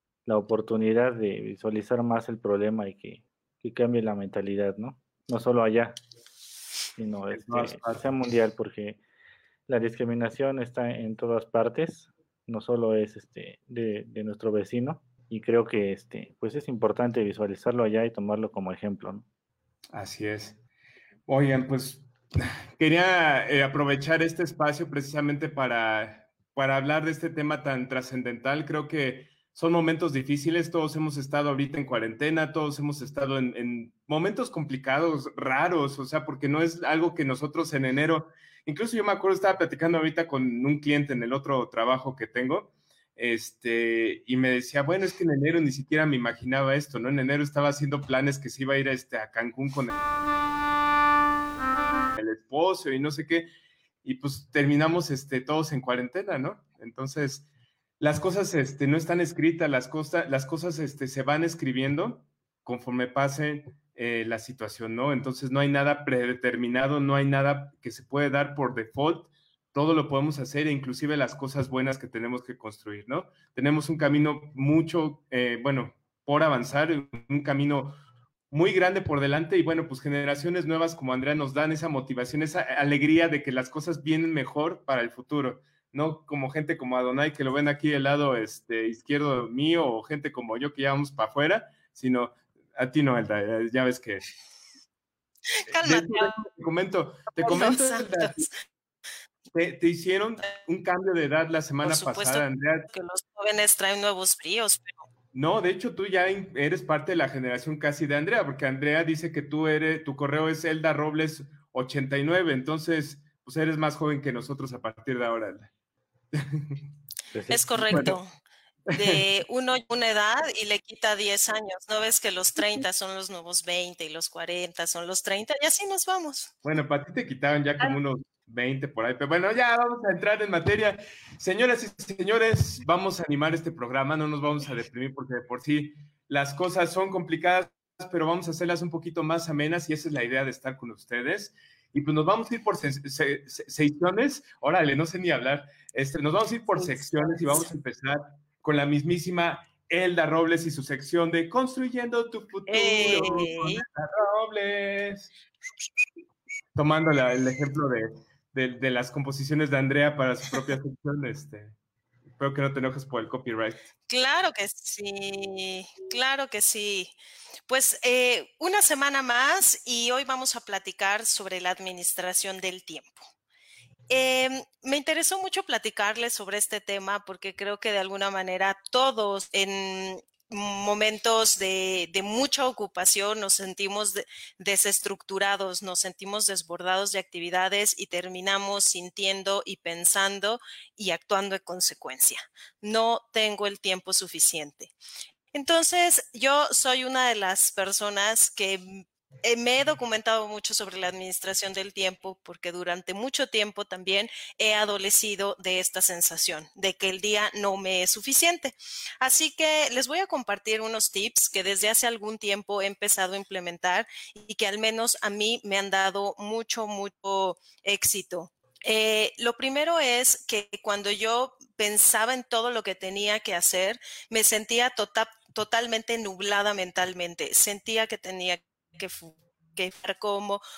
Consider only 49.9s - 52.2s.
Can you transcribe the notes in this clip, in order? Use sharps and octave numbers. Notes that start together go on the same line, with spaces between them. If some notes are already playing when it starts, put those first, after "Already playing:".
Already playing: D4
D4
C4
D4
C4